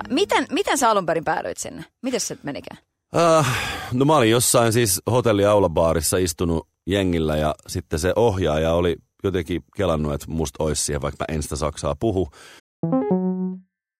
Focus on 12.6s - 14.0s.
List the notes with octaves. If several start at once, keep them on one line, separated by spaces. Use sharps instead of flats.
E3
C4
G#4
F#3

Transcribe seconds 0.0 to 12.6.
Miten, miten sä alun perin päädyit sinne? Miten se menikään? Uh, no mä olin jossain siis hotelliaulabaarissa istunut jengillä ja sitten se ohjaaja oli jotenkin kelannut, että musta olisi siihen, vaikka mä en sitä saksaa puhu.